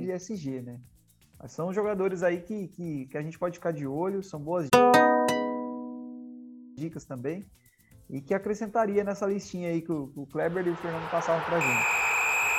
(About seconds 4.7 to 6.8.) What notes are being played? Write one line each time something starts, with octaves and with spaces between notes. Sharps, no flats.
B3
D#4
B5